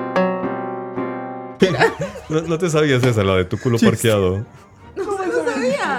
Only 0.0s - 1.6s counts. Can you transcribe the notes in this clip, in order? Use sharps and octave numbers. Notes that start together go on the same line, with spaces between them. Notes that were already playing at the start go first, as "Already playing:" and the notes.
Already playing: B2 G3 C4 F4
F#3
B2 G3 C4 F4
B2 G3 C4 F4